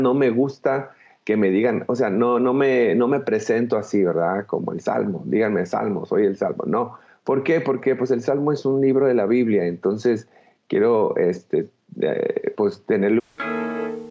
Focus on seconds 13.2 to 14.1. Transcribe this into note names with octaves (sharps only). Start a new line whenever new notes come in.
D#3 A#3 C#4 E4 G#4 A4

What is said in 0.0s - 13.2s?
no me gusta que me digan, o sea, no, no, me, no me presento así, ¿verdad? Como el Salmo, díganme Salmo, soy el Salmo. No, ¿por qué? Porque pues el Salmo es un libro de la Biblia, entonces quiero este, pues tenerle